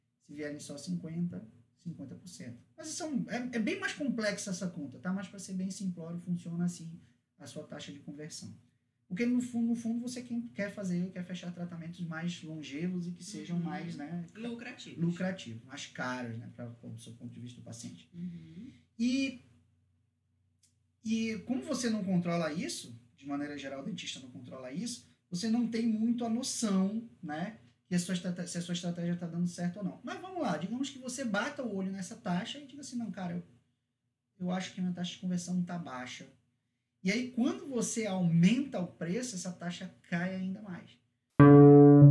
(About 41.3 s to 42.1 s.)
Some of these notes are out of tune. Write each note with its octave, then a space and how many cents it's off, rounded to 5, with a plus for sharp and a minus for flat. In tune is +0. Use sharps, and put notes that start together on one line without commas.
D3 -35